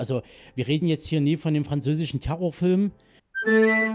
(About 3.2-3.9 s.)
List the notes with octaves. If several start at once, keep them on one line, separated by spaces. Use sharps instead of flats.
G6
A3 A6
A6
B6